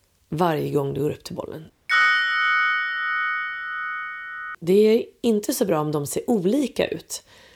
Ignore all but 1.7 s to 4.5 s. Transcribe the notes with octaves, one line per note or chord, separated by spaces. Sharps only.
D#6 E6 F#6 A#6 C#7